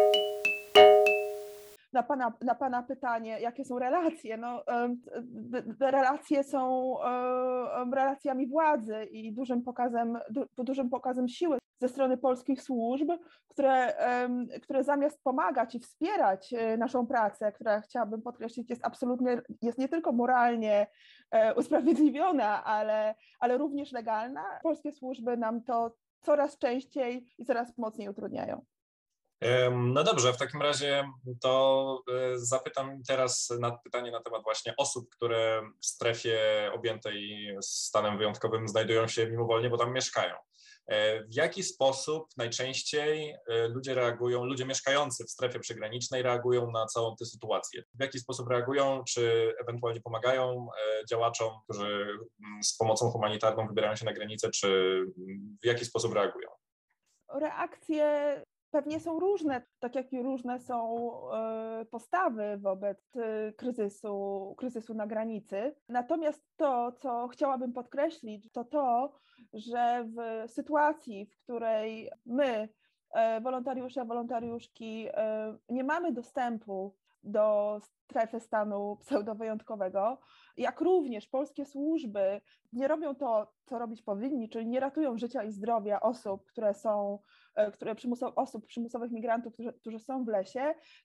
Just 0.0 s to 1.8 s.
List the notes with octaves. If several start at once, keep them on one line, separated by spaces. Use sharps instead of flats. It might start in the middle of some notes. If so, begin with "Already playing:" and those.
Already playing: G#4 D#5 F#5
F#7
E7
G#4 D#5 F#5 F#7
E7